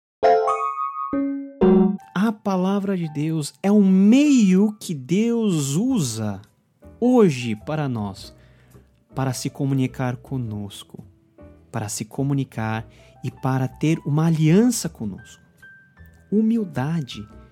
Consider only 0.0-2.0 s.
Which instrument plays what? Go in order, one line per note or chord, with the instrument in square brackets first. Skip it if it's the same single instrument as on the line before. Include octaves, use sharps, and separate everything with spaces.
[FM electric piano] A4 C5 E5 F5 G5
C#6 D#6
C#4
F#3 G#3 F#4 A#4